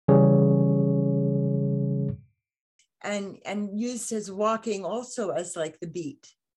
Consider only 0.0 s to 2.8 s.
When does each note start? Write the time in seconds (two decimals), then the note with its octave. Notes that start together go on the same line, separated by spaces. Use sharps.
0.08 C#3 E3 G3 C#4 G#4 C#5